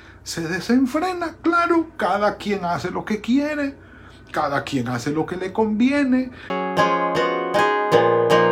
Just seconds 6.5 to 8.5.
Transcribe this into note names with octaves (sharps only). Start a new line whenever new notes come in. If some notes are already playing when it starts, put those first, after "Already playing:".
Already playing: F#3 C#4 G#4
F3 G#3 C#4 G#4
F3 B3 F#4
G#3 D#4 G#4
A#2 F3 B3
A#2 F3 A#3 D#4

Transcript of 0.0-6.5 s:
se desenfrena, claro, cada quien hace lo que quiere cada quien hace lo que le conviene,